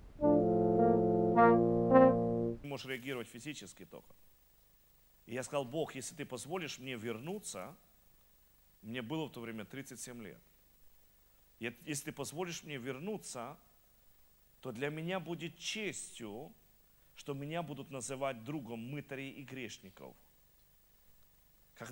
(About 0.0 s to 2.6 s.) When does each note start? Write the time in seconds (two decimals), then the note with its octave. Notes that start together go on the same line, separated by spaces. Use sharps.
0.20 A2 F3 D4
0.78 A#3
1.35 A#2 F3 A#3
1.91 C4